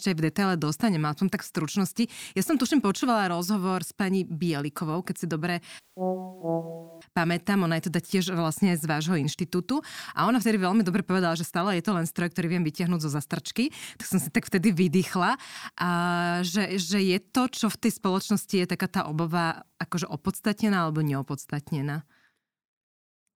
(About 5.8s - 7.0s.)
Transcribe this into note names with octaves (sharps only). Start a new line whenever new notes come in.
F#3
E3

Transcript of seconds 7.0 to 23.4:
pamätám, ona je teda tiež vlastne z vášho inštitútu a ona vtedy veľmi dobre povedala, že stále je to len stroj, ktorý viem vytiahnuť zo zastrčky, tak som si tak vtedy vydýchla, a že, že je to, čo v tej spoločnosti spoločnosti je taká tá obava akože opodstatnená alebo neopodstatnená?